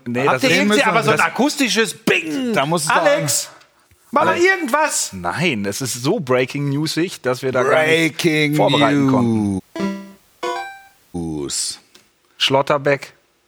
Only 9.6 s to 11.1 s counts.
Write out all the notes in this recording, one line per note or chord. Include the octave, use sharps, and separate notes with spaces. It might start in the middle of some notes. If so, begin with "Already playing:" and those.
G3 E4
F4 B4 C#6
G5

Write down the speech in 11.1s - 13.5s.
News. Schlotterbeck